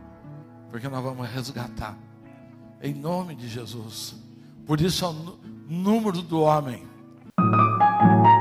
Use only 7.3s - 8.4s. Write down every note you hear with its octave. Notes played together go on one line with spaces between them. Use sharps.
A2 F#3 D#6
D#6
D6
G#5
A2 F#3 G#5
A#5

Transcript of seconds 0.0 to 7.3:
porque nós vamos resgatar, em nome de Jesus. Por isso, ao número do homem,